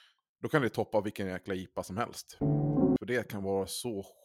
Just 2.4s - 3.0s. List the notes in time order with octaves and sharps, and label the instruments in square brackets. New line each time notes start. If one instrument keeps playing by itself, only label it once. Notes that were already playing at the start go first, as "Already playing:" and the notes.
[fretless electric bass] A1 A2 [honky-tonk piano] D3
[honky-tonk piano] F#3 C4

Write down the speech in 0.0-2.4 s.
då kan det toppa vilken jäkla IPA som helst.